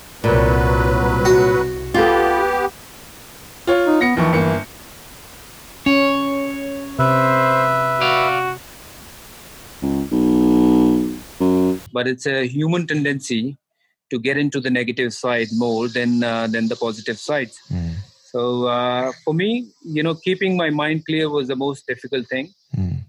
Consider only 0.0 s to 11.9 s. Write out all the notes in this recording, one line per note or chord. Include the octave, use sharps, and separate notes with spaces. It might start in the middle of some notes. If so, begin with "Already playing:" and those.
C2 A#2 F#3 B4
F#4
B3 F4 G4 A4
F4 C#5
D#4
B3 A#6 C#7
D#2 E3 F3 C#6
G1 A#3 C#7
C#4 C#5
C3 B4 C5 E5
F#4 D5 F5
C#2
B1
F#2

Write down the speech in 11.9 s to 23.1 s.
but it's a human tendency to get into the negative side more than uh, than the positive side mm. So uh, for me you know keeping my mind clear was the most difficult thing mm.